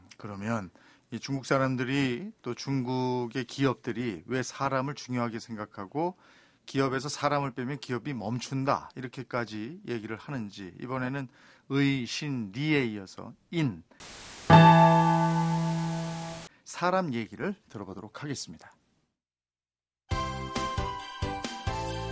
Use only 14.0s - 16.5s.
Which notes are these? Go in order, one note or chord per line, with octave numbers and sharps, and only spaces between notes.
E3 A5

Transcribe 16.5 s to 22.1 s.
사람 얘기를 들어보도록 하겠습니다.